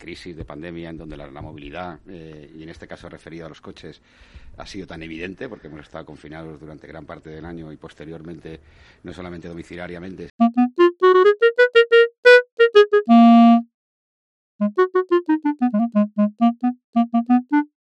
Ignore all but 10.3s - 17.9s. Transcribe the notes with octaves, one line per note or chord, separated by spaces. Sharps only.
A#3
B3
F4
F#4
F#4
G#4
A#4
B4
A#4
A#4
B4
A#4
G#4
G#4
A#3
G#3
F#4
F#4
F4
D#4
D4
B3
G#3
A#3
G#3
G#3
A#3
B3
A#3
A#3
B3
D4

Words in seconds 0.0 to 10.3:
crisis, de pandemia, en donde la, movilidad, eh, y en este caso referido a los coches, ha sido tan evidente, porque hemos estado confinados durante gran parte del año y posteriormente, no solamente domiciliariamente,